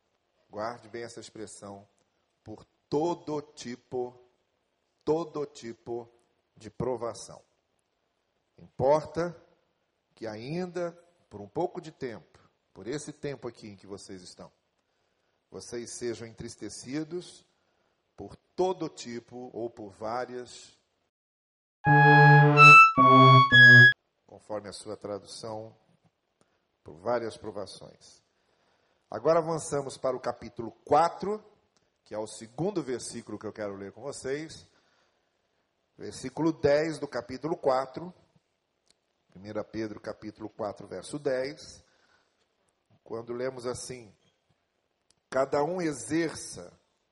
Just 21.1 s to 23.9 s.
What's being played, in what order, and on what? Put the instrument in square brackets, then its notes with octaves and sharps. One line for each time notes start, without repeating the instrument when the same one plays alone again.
[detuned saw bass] D3 [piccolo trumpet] G#5
[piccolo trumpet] E6
[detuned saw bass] C3 [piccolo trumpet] C#6
[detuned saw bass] B2 [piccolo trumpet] G#6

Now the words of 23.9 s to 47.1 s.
conforme a sua tradução, por várias provações. Agora avançamos para o capítulo 4, que é o segundo versículo que eu quero ler com vocês. Versículo 10 do capítulo 4. 1 Pedro capítulo 4, verso 10. Quando lemos assim: Cada um exerça